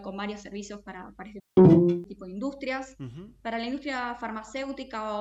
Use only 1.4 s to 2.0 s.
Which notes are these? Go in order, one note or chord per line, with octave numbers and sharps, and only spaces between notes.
F#3
E3
F3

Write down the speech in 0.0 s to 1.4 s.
con varios servicios para, este